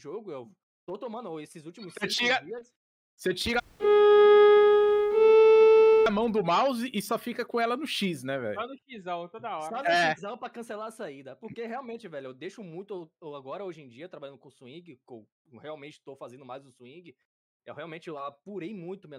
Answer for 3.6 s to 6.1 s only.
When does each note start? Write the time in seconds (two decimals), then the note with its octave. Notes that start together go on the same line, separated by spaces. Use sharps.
3.83 G#4
5.13 A4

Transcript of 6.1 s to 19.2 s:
a mão do mouse e só fica com ela no X, né, velho? Só no Xão, toda hora. Só no é. Xão pra cancelar a saída. Porque realmente, velho, eu deixo muito. Agora, hoje em dia, trabalhando com swing, eu realmente tô fazendo mais o swing. Eu realmente eu apurei muito minha